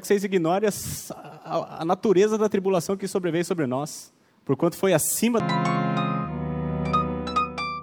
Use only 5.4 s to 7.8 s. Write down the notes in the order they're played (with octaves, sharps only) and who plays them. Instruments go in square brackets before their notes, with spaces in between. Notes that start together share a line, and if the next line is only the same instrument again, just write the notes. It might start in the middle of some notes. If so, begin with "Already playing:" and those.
Already playing: [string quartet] C#3 E3 G#3 C4 F4
[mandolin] B5
C#6
D#6
[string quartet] D#2 D#3 F#3 B3
[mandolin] D6
D#6
E6
D#6
D6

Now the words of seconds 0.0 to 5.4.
que vocês ignorem a, a, a natureza da tribulação que sobreveio sobre nós, porquanto foi acima